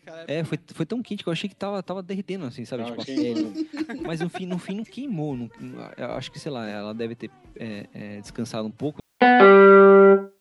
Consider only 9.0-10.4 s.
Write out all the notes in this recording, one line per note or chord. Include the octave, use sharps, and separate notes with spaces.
B3
G3